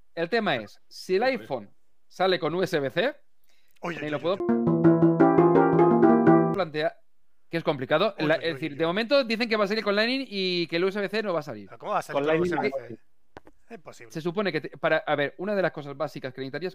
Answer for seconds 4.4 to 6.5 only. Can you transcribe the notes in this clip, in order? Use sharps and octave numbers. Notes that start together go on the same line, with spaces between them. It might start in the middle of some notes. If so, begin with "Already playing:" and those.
Already playing: F4
A#3
E3
E3 E4
E3 E4
C#4 E4 G4
E3 F4 G#4
C#4 G4 A#4
E3
F4 G#4
A#3
E4 G4
A#3
E3 E4 G4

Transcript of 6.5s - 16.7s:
plantear, que es complicado. La- es decir, de momento dicen que va a salir con Lightning y que el USB-C no va a salir. ¿Pero ¿Cómo va a salir Con con Lightning USB-C? Es imposible. Se supone que te- para, a ver, una de las cosas básicas que necesitarías es